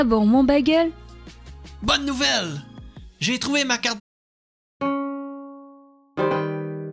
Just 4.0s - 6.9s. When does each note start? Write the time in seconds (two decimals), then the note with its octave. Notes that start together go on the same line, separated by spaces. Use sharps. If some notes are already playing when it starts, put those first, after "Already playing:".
4.81 C#4
6.17 D#3 G3 C5
6.31 D#3 B4 G5